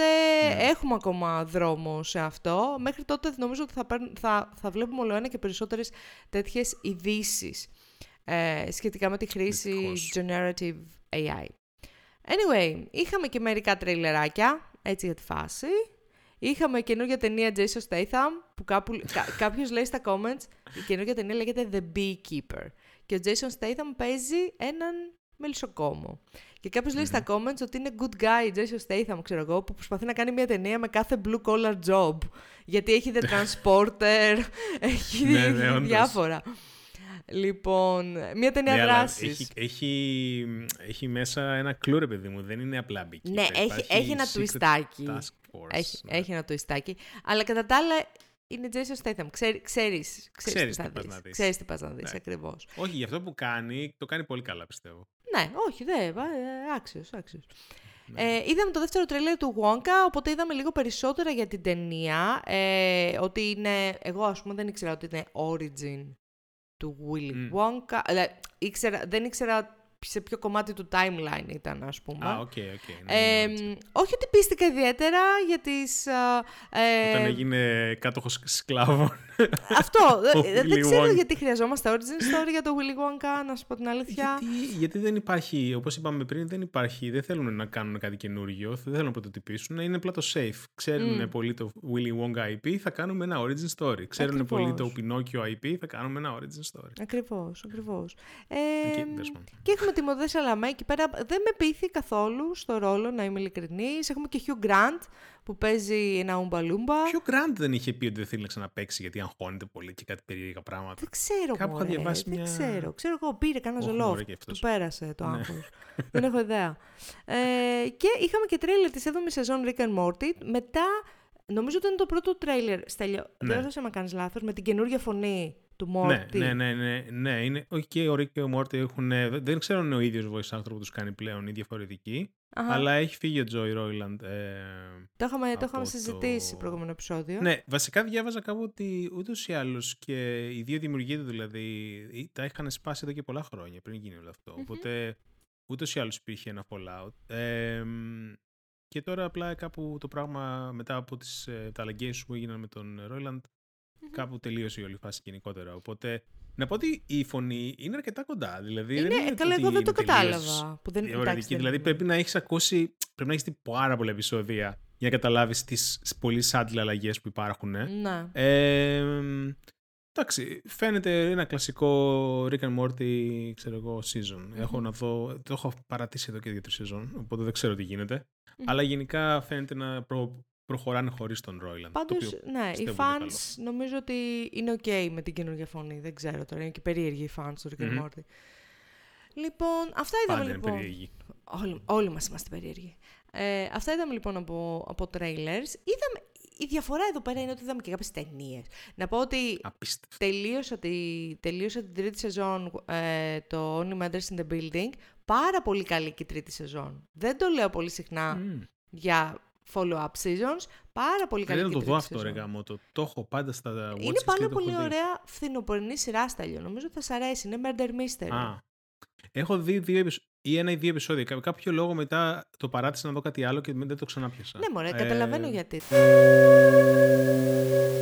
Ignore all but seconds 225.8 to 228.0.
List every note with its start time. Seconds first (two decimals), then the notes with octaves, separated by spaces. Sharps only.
225.92 C3 C#5
227.45 C#5
227.70 C#5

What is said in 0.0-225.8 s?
ναι. έχουμε ακόμα δρόμο σε αυτό. Μέχρι τότε νομίζω ότι θα, θα, θα βλέπουμε όλο ένα και περισσότερες τέτοιες ειδήσεις ε, σχετικά με τη χρήση generative AI. Anyway, είχαμε και μερικά τρέιλεράκια, έτσι για τη φάση. Είχαμε καινούργια ταινία Jason Statham, που κάπου, κά, κάποιος λέει στα comments, η καινούργια ταινία λέγεται The Beekeeper. Και ο Jason Statham παίζει έναν μελισσοκόμο. Και κάποιος λέει στα comments ότι είναι good guy Jason Statham, ξέρω εγώ, που προσπαθεί να κάνει μια ταινία με κάθε blue collar job. Γιατί έχει The Transporter, έχει ναι, ναι, διάφορα. Λοιπόν, μια ταινία ναι, δράσης. Έχει, έχει, έχει, μέσα ένα κλούρε, παιδί μου. Δεν είναι απλά μπικί. Ναι, έχει, έχει ένα τουιστάκι. Έχει, ναι. έχει ένα τουιστάκι. Αλλά κατά τα άλλα είναι Jason Statham. Ξέρει, ξέρεις, ξέρεις, τι πας να δεις. Ξέρεις τι πας να δεις, ναι. ακριβώς. Όχι, για αυτό που κάνει, το κάνει πολύ καλά, πιστεύω. Ναι, όχι, δεν, άξιος, άξιος. Ναι. Ε, είδαμε το δεύτερο τρέιλερ του Wonka, οπότε είδαμε λίγο περισσότερα για την ταινία. Ε, ότι είναι, εγώ ας πούμε δεν ήξερα ότι είναι origin του Willy mm. Wonka. Δηλαδή, ήξερα, δεν ήξερα σε ποιο κομμάτι του timeline ήταν, ας πούμε. Α, οκ, οκ. Ναι, ναι, όχι ότι πείστηκα ιδιαίτερα για τις... Ε, Όταν έγινε κάτοχος σκλάβων. Αυτό. δεν ξέρω γιατί χρειαζόμαστε origin story για το Willy Wonka, να σου πω την αλήθεια. Γιατί, γιατί δεν υπάρχει, όπως είπαμε πριν, δεν υπάρχει, δεν θέλουν να κάνουν κάτι καινούργιο, δεν θέλουν να πρωτοτυπήσουν, είναι απλά το safe. Ξέρουν mm. πολύ το Willy Wonka IP, θα κάνουμε ένα origin story. Ξέρουν πολύ το Pinocchio IP, θα κάνουμε ένα origin story. Ακριβώς, ακριβώς. Ε, okay, και έχουμε τη Μοδέ Σαλαμέ εκεί πέρα. Δεν με πείθει καθόλου στο ρόλο, να είμαι ειλικρινής. Έχουμε και Hugh Grant που παίζει ένα ούμπαλούμπα. Hugh Grant δεν είχε πει ότι δεν θέλει να ξαναπέξει γιατί αγχώνεται πολύ και κάτι περίεργα πράγματα. Δεν ξέρω. Κάπου μωρέ, διαβάσει δεν ξέρω. Ξέρω εγώ, πήρε κανένα ζολό. Του πέρασε το ναι. άγχος. δεν έχω ιδέα. Ε, και είχαμε και τρέλερ της 7η σεζόν Rick and Morty. Μετά, νομίζω ότι είναι το πρώτο τρέλερ. Στέλιο, ναι. δεν θα με κάνεις λάθος, με την καινούργια φωνή του Μόρτι. Ναι, ναι, ναι, ναι, ναι. Είναι, όχι και ο Ρίκ και ο Μόρτι έχουν. Δεν ξέρω αν είναι ο ίδιος voice actor που τους κάνει πλέον ή διαφορετικοί. Αχα. Αλλά έχει φύγει ο Τζόι Ρόιλαντ. Ε, το είχαμε, το είχαμε συζητήσει το... προηγούμενο επεισόδιο. Ναι, βασικά διάβαζα κάπου ότι ούτως ή άλλως και οι δύο δημιουργοί του δηλαδή τα είχαν σπάσει εδώ και πολλά χρόνια πριν γίνει όλο αυτό. Mm-hmm. Οπότε ούτως ή άλλως υπήρχε ένα fallout. Ε, και τώρα απλά κάπου το πράγμα μετά από τις, ε, τα που έγιναν με τον Ρόιλαντ κάπου τελείωσε η όλη φάση γενικότερα. Οπότε να πω ότι η φωνή είναι αρκετά κοντά. Δηλαδή, είναι, δεν είναι καλά, εγώ δεν το κατάλαβα. Που δεν, εντάξει, δηλαδή πρέπει να έχεις ακούσει, πρέπει να έχεις δει πάρα πολλά επεισόδια για να καταλάβεις τις πολύ σάντλε αλλαγές που υπάρχουν. Ναι. Ε, εντάξει, φαίνεται ένα κλασικό Rick and Morty, ξέρω εγώ, season. Έχω να δω, το έχω παρατήσει εδώ και δύο-τρεις σεζόν, οπότε δεν ξέρω τι γίνεται. Αλλά γενικά φαίνεται να προ, προχωράνε χωρίς τον Ρόιλαντ. Πάντως, ναι, οι fans νομίζω ότι είναι OK με την καινούργια φωνή. Δεν ξέρω τώρα, είναι και περίεργοι οι fans του Rick and Morty. Λοιπόν, αυτά είδαμε Πάντα λοιπόν. Είναι όλοι, όλοι μας είμαστε περίεργοι. Ε, αυτά είδαμε λοιπόν από, από trailers. Είδαμε, η διαφορά εδώ πέρα είναι ότι είδαμε και κάποιες ταινίες. Να πω ότι τελείωσα, τη, τελείωσα την τρίτη σεζόν ε, το Only Matters in the Building. Πάρα πολύ καλή και η τρίτη σεζόν. Δεν το λέω πολύ συχνά για follow-up seasons. Πάρα πολύ καλή Δεν το δω αυτό, ρε γάμο. Το, το έχω πάντα στα watch Είναι πάρα πολύ ωραία φθινοπορεινή σειρά στέλιο. Νομίζω ότι θα σα αρέσει. Είναι Murder Mystery. Α, έχω δει δύο ή ένα ή δύο επεισόδια. κάποιο λόγο μετά το παράτησα να δω κάτι άλλο και δεν το ξανάπιασα. Ναι, μωρέ, ε... καταλαβαίνω γιατί.